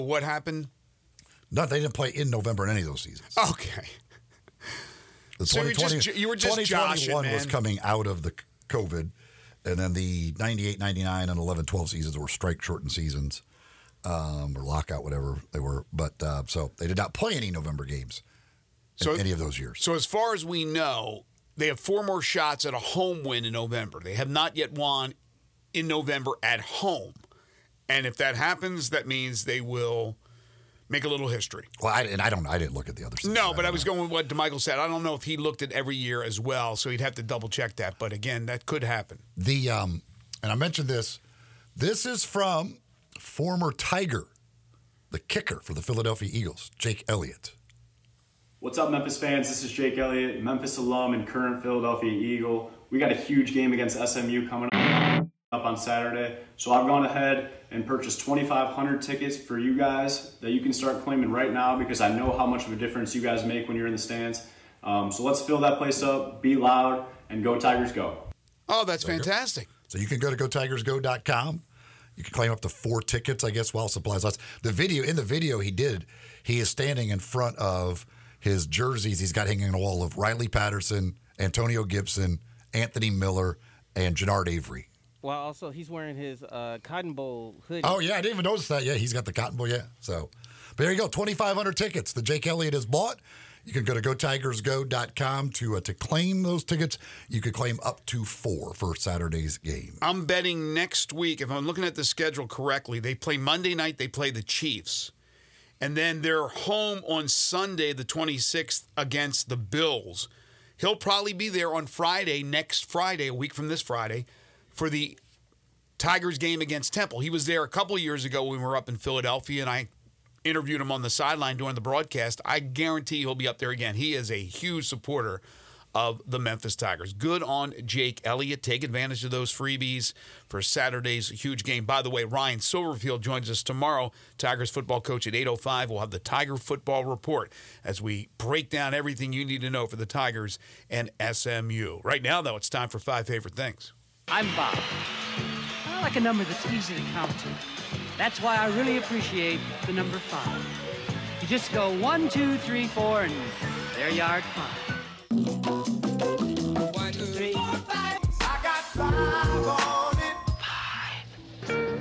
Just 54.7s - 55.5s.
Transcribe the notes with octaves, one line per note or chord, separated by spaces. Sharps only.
E2 G2 B2 D3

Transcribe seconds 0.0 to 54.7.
what happened? no, they didn't play in November in any of those seasons. Okay. The So you just- you were just 2021 joshing, was coming out of the COVID, and then the 98, 99, and 11, 12 seasons were strike shortened seasons um, or lockout, whatever they were. But uh, so they did not play any November games in So- any of those years. So as far as we know, they have four more shots at a home win in November. They have not yet won in November at home. And if that happens, that means they will make a little history. Well, I, and I don't. I didn't look at the other. No, but I don't was know. going with what Damichael said. I don't know if he looked at every year as well, so he'd have to double check that. But again, that could happen. the um, and I mentioned this. This is from former Tiger, the kicker for the Philadelphia Eagles, Jake Elliott. What's up, Memphis fans? This is Jake Elliott, Memphis alum and current Philadelphia Eagle. We got a huge game against SMU coming